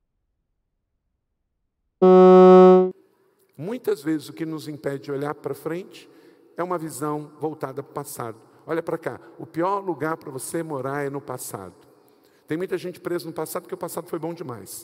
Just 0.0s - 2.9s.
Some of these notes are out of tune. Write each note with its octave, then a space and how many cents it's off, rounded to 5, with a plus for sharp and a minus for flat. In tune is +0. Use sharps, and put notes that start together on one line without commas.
F#3 -5